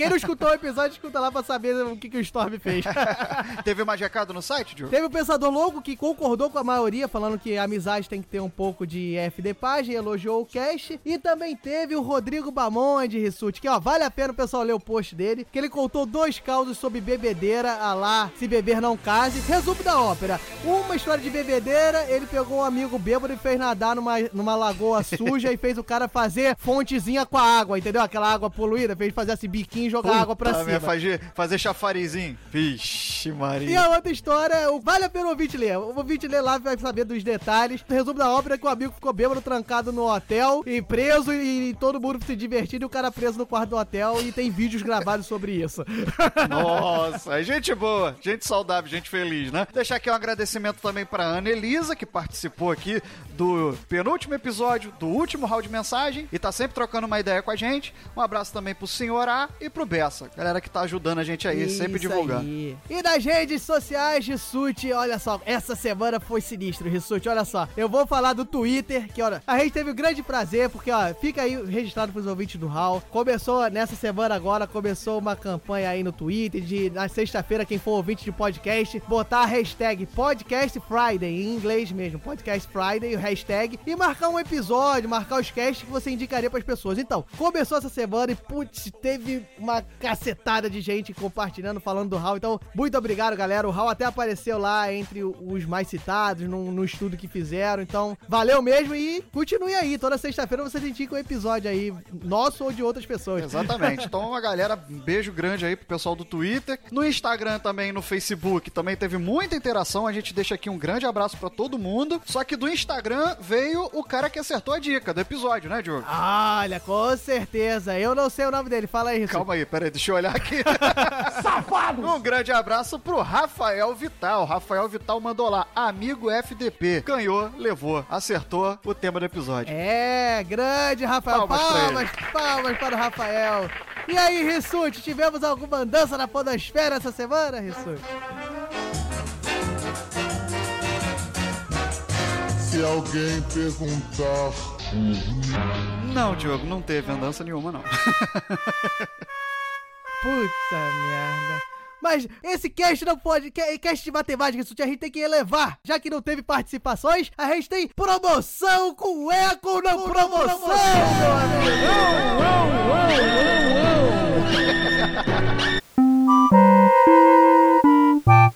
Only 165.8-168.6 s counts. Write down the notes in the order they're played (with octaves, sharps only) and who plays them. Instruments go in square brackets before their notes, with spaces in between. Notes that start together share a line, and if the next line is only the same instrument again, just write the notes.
[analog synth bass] C4
[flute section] B5 D6
[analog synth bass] G3 [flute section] B4 C5 A#5
[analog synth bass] E4
[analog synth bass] D4 [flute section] A#4 B5
[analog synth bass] A#2 [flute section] G5 A5 D6